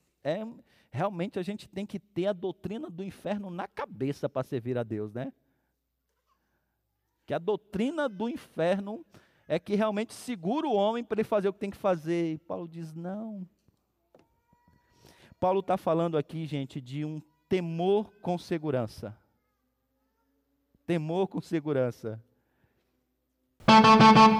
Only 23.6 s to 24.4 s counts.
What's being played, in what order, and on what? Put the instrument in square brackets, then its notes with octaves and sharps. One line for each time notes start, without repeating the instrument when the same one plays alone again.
[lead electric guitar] A3
A3
A3
A3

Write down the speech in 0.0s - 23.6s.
é, realmente a gente tem que ter a doutrina do inferno na cabeça para servir a Deus, né? Que a doutrina do inferno é que realmente segura o homem para ele fazer o que tem que fazer. E Paulo diz, não, Paulo está falando aqui, gente, de um temor com segurança. Temor com segurança.